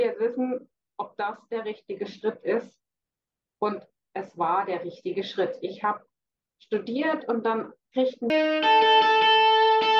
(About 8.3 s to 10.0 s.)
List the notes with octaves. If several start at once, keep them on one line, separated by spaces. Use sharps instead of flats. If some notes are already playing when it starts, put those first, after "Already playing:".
Already playing: D#4
A4
A4
A4
A4
A4